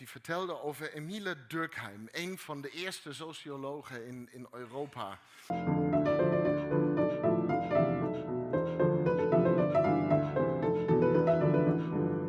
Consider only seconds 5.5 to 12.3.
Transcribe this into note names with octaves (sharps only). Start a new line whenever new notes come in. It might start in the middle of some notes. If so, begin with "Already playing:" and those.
Already playing: F1 F5
F2 D3
D2 E5
D5
D3 F3 C5
D5
D2 D5
D3 F3 B4
B1 D5
A2 F3 E5
F1 F5
D5
E2 C3 E5
B1
B2
E1 C5
D2 D3 F3 C5
F1 B4
A4
E2 C3 F3 E5
C5
G1 D5
E5
G2 E3 F5
D2 E5
C3 E3 C5
F1 A4
E2 B2 A4
B4
E1 B4
E5
D2 D3 F3 D5
B4
A1
G2 D3 F3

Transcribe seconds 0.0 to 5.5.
Die vertelde over Emile Durkheim, een van de eerste sociologen in, in Europa.